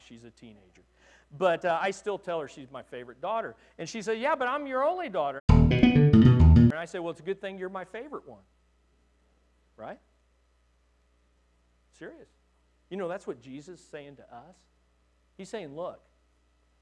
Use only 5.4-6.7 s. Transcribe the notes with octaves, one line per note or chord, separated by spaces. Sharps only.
D#1
B2
B3
D3
A2
B2
D#2
A#2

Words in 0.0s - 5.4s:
She's a teenager. But uh, I still tell her she's my favorite daughter. And she said, Yeah, but I'm your only daughter.